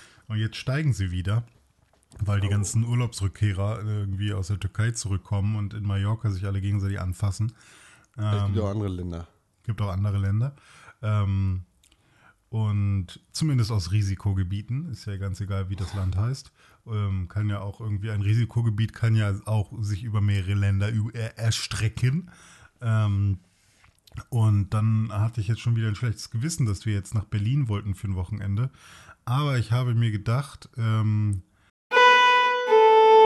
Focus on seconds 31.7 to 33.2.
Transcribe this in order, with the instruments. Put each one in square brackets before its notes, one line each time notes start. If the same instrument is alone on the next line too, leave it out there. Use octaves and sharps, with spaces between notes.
[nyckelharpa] B4
A4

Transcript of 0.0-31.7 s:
Und jetzt steigen sie wieder, weil die ganzen Urlaubsrückkehrer irgendwie aus der Türkei zurückkommen und in Mallorca sich alle gegenseitig anfassen. Es gibt Ähm, auch andere Länder. gibt auch andere Länder. Ähm, und zumindest aus Risikogebieten, ist ja ganz egal, wie das Land heißt, ähm, kann ja auch irgendwie ein Risikogebiet kann ja auch sich über mehrere Länder er- erstrecken. Ähm, und dann hatte ich jetzt schon wieder ein schlechtes Gewissen, dass wir jetzt nach Berlin wollten für ein Wochenende. Aber ich habe mir gedacht, ähm,